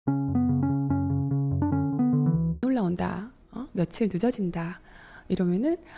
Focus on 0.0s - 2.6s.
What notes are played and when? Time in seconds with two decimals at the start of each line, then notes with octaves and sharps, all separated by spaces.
0.07 C#3 C#4
0.28 F#2
0.35 B3
0.49 C#3
0.63 C#4
0.69 C#3
0.89 F#2 C#4
1.10 C#3
1.31 C#3
1.51 F#2
1.62 D4
1.71 D3 C#4
1.92 D3
1.99 B3
2.13 D3
2.26 E3
2.33 D2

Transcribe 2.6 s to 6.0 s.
올라온다, 어? 며칠 늦어진다, 이러면은